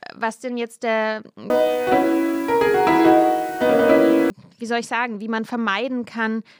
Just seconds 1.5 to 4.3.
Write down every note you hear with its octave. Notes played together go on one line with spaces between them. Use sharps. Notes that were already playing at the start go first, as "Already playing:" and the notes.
Already playing: B3 D#4
F#4
C#4 E4
A#4
G#4
F#4
E4 G#4
D#4 F#4
B3 D#4
A#3 C#4
B3 D#4
C#4 E4